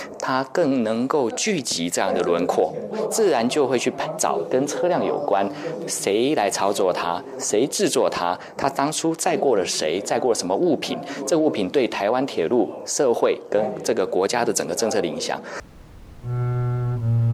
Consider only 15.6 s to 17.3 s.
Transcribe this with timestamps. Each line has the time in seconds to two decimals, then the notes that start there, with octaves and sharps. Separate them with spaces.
16.26 B2
17.00 A#2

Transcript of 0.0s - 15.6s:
它更能够聚集这样的轮廓，自然就会去找跟车辆有关，谁来操作它，谁制作它，它当初载过了谁，载过了什么物品，这个物品对台湾铁路社会跟这个国家的整个政策的影响，